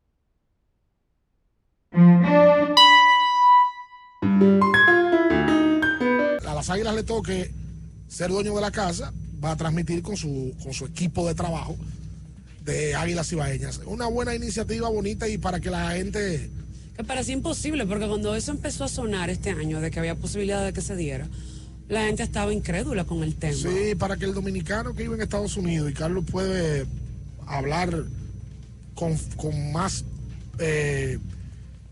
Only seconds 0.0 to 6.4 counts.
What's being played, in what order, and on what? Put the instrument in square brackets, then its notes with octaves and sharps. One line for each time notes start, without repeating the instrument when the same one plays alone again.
[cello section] F3
D4
[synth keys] B5
[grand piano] G2
G3
C6
G#6
F4
E4
D2
D#4
G6
B3
D4